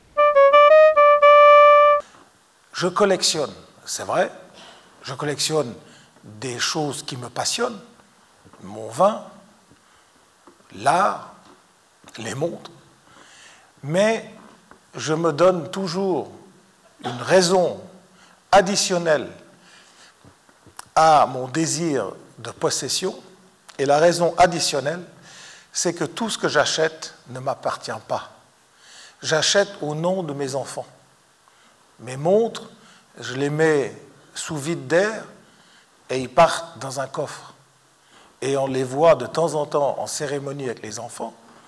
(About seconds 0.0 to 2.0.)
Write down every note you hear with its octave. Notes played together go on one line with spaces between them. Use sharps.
D5
C#5
D5
D#5
D5
D5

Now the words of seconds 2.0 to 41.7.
Je collectionne, c'est vrai, je collectionne des choses qui me passionnent, mon vin, l'art, les montres, mais je me donne toujours une raison additionnelle à mon désir de possession, et la raison additionnelle, c'est que tout ce que j'achète ne m'appartient pas j'achète au nom de mes enfants. Mes montres, je les mets sous vide d'air et ils partent dans un coffre. Et on les voit de temps en temps en cérémonie avec les enfants